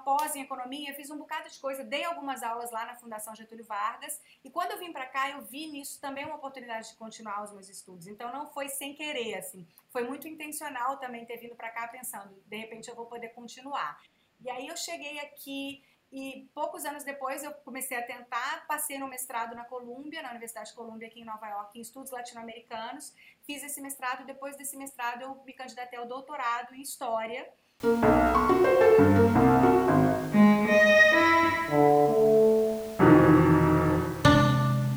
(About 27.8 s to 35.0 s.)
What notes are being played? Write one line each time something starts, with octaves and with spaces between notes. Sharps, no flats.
A#3
B1
C#6
F#4
C5
A4
G2
A#3
C2
F#4
G#1
G#3
D#5
E4
D3
A3
F1 F2 B2 D#3 E3
C3 G#3 D4